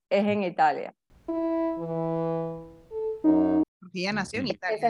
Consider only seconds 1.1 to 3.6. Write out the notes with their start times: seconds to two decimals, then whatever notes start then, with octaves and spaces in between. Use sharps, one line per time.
1.29 E4
1.79 E3
2.92 A4
3.24 F#2 D#4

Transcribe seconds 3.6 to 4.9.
Porque ella nació en Italia.